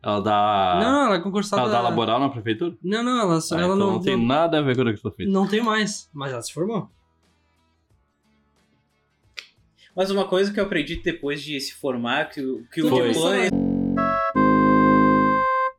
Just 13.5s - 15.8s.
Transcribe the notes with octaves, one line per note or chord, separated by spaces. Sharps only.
F#1
C#5 E5
G#1 C5